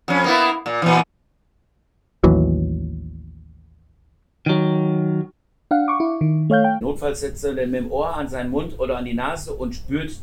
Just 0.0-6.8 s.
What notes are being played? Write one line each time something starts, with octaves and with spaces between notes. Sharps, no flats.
F2 C#4
A#3 B3 E4
A#2
A#2 E3
A1 D#2 E3 F#3
D#3 F#3
D4 F5 F#5
C#6 D6
E4
D#3
A3 C#5 F5 G6
G5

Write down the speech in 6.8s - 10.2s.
Notfalls setzt er mit dem Ohr an seinen Mund oder an die Nase und spürt